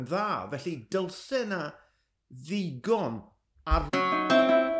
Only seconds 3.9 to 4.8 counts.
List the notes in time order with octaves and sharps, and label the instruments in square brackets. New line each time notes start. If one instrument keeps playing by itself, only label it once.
[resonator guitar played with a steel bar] F#3 [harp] C#4
[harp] D#4
[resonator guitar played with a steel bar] C4 [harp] E4
[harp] E4